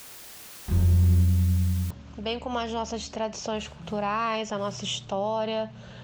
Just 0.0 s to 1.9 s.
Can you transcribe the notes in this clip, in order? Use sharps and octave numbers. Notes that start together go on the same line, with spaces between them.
F2 F#3